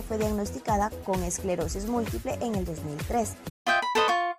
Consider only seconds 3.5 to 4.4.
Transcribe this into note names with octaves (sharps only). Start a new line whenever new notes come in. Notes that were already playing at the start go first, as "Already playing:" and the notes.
F4 D#5 E5 G5
B5
A4 B4 C5 D#5
F4 C#6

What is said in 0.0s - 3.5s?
fue diagnosticada con esclerosis múltiple en el 2003